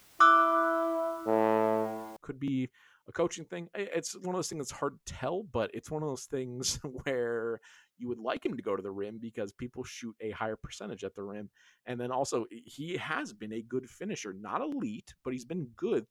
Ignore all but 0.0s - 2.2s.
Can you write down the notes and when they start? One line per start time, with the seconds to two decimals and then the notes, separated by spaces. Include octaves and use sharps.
0.20 E4 D6 E6 F#6
1.26 A2